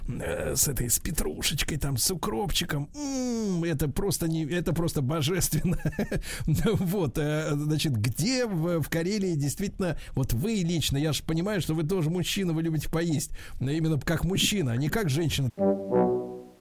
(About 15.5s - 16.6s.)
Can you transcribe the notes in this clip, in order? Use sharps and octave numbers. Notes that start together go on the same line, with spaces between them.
G2 G3
B1 B2